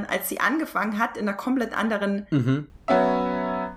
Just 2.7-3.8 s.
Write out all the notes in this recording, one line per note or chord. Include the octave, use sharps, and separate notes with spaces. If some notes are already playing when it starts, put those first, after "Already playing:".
F#3 B3 C#4 E5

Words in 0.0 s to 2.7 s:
als sie angefangen hat, in einer komplett anderen mhm.